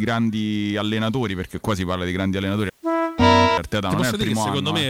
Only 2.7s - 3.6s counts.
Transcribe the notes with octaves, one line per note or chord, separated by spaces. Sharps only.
E4
F#2 B3 E4 A#4 D5